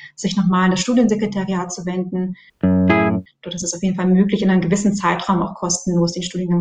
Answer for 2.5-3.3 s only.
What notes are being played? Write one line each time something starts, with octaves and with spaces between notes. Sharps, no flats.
F#2
A2 E4 G#4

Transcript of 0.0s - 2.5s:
sich nochmal an das Studiensekretariat zu wenden.